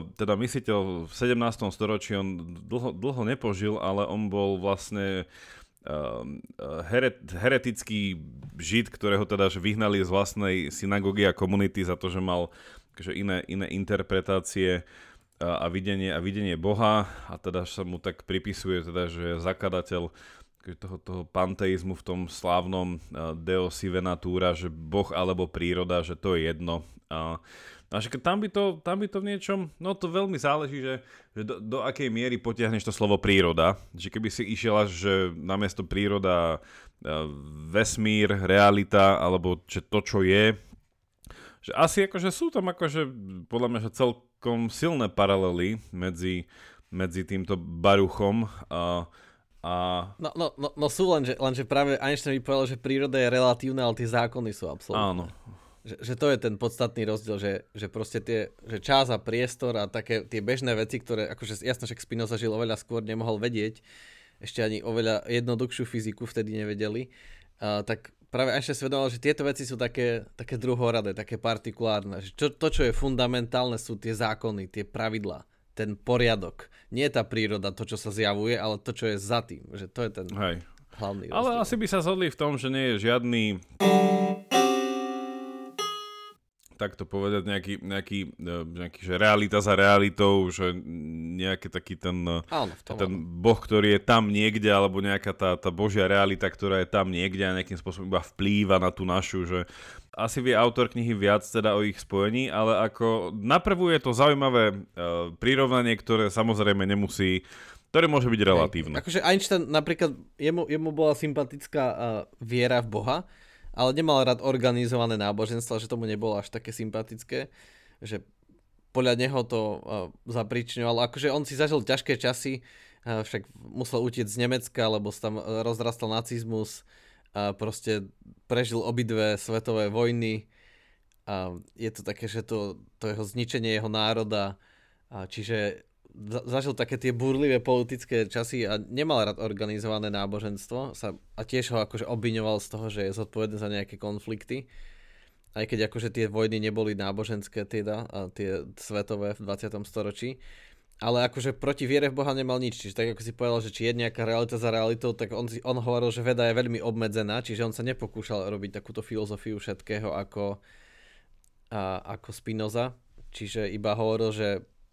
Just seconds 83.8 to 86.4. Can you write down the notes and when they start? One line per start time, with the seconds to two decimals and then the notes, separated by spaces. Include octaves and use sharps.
83.81 D3 F#3 G3
84.52 C4 C#4 F#4 G4
85.79 G#4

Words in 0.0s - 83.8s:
teda mysliteľ v 17. storočí, on dlho, dlho nepožil, ale on bol vlastne uh, heret, heretický žid, ktorého teda že vyhnali z vlastnej synagógy a komunity za to, že mal akože iné, iné interpretácie a videnie, a videnie Boha a teda sa mu tak pripisuje, teda, že je zakladateľ toho, toho panteizmu v tom slávnom Deo Sive Natura, že Boh alebo príroda, že to je jedno. A, a že tam by, to, tam by to v niečom, no to veľmi záleží, že, že do, do akej miery potiahneš to slovo príroda. Že keby si išiel až, že namiesto príroda vesmír, realita, alebo že to, čo je, že asi akože sú tam akože podľa mňa, že celkom silné paralely medzi, medzi týmto Baruchom a, a... No, no, no, no sú len, že, len, že práve Einstein by povedal, že príroda je relatívna, ale tie zákony sú absolútne. Áno. Že, že to je ten podstatný rozdiel, že, že proste tie, že čas a priestor a také tie bežné veci, ktoré, akože jasno, že Spinoza žil oveľa skôr, nemohol vedieť, ešte ani oveľa jednoduchšiu fyziku vtedy nevedeli, uh, tak práve ešte svedomal, že tieto veci sú také, také druhoradé, také partikulárne. Že čo, to, čo je fundamentálne, sú tie zákony, tie pravidlá, ten poriadok. Nie tá príroda, to, čo sa zjavuje, ale to, čo je za tým. Že to je ten Hej. hlavný Ale rozdiel. asi by sa zhodli v tom, že nie je žiadny